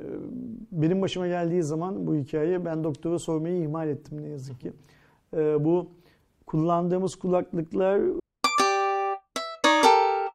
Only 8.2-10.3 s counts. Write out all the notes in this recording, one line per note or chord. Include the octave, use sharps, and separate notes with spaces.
D6
G4 D5
E5
D#4 C#5 D5
G4 A4 A#4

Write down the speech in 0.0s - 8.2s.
Ee, Benim başıma geldiği zaman bu hikaye ben doktora sormayı ihmal ettim ne yazık ki. Ee, Bu kullandığımız kulaklıklar